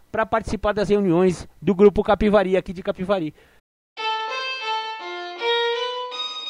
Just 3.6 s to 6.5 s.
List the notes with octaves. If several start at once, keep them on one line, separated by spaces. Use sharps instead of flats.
A4
C5
A4
F4
A#4
B4
D#6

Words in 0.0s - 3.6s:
para participar das reuniões do grupo Capivari aqui de Capivari.